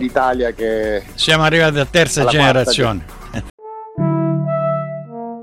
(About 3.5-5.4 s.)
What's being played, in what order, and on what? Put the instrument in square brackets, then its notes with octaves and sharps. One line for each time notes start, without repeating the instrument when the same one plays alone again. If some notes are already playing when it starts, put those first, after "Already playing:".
[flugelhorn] A4
[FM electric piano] D3 F#3 [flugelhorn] E4
[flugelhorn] E5
A#3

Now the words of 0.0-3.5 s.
d'Italia che. Siamo arrivati a terza generazione.